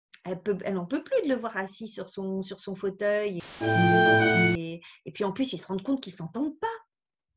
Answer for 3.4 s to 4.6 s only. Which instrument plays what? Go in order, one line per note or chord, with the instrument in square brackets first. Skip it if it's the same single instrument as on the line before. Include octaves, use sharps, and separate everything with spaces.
[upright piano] A2 [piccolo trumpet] G5
[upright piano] F3
A3
A2
[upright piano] A2 [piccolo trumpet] F#5
[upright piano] F3